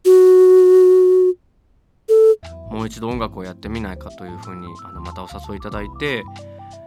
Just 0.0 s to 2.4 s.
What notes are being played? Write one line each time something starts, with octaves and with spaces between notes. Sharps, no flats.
F#4
A4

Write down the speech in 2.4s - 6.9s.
もう一度音楽をやってみないかというふうにあのまたお誘いいただいて、